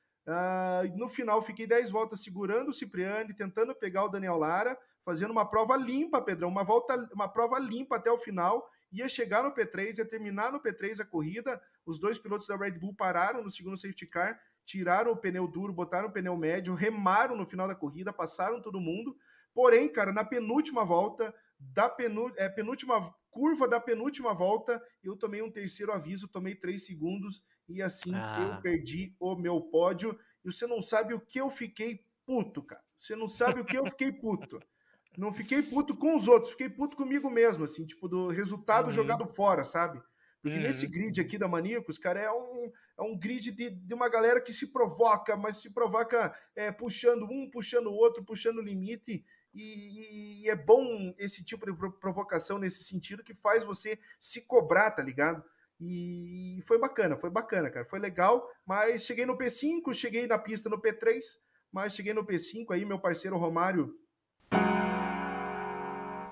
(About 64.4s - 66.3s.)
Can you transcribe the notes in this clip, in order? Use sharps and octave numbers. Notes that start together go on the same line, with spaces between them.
C#2 F#3 G#3 F#5